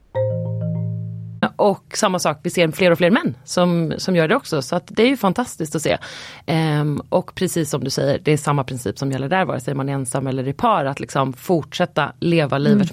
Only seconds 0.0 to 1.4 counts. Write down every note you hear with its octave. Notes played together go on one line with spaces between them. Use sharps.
A2 C5
E3
A2
E3
A2